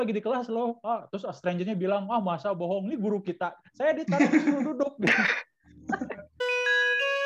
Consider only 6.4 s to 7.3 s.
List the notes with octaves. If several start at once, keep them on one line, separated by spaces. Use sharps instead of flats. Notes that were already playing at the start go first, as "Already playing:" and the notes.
Already playing: B4 F#7
D#7
G#6
G#6
C#5 F7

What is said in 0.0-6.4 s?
lagi di kelas loh ah, terus strangernya bilang ah masa bohong ini guru kita saya ditarik suruh duduk